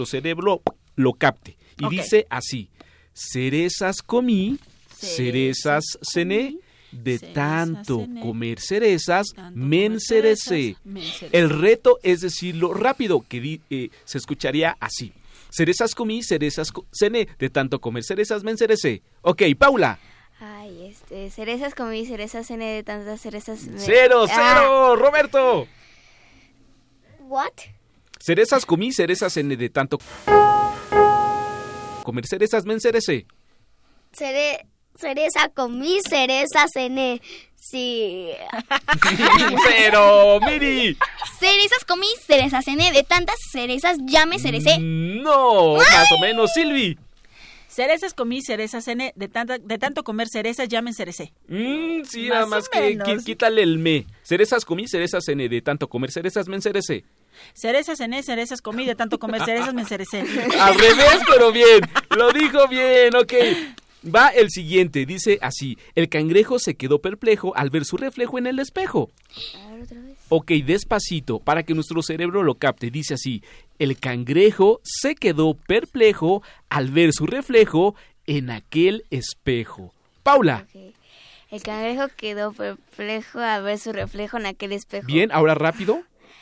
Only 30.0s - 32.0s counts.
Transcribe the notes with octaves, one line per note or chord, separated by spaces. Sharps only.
G#4
G#4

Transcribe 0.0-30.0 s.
cerebro lo capte. Y dice así: Cerezas comí, cerezas cené, de cerezas tanto cené, comer cerezas, me encerecé. cerezas, me encerecé. El reto es decirlo rápido, que di- eh, se escucharía así. Cerezas comí, cerezas co- cené, de tanto comer cerezas me encerecé. Ok, Paula. Ay, este, cerezas comí, cerezas cené de tantas cerezas. me- Cero, Ah, cero, Roberto. ¿What? Cerezas comí, cerezas cené, de tanto